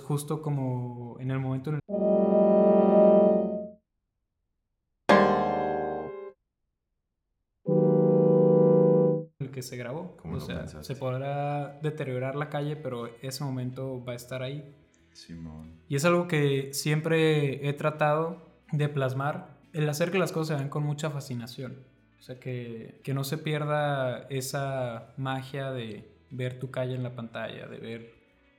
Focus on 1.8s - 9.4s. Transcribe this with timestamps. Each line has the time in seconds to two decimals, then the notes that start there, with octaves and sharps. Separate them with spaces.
1.91 F2 F#3 G3 A3 D#5
5.09 D#2 D3 G3 G#3 C5 C6 G#6
7.66 D#3 F#3 G#3 A#3 G4 B4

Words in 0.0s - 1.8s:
justo como en el momento en